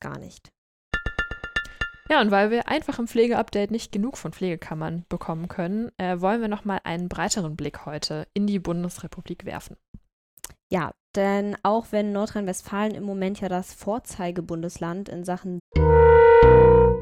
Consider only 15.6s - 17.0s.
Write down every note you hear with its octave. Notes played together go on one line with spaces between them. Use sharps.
D#2 A#4 B4
B1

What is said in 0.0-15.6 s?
gar nicht. Ja, und weil wir einfach im Pflegeupdate nicht genug von Pflegekammern bekommen können, äh, wollen wir nochmal einen breiteren Blick heute in die Bundesrepublik werfen. Ja, denn auch wenn Nordrhein-Westfalen im Moment ja das Vorzeigebundesland in Sachen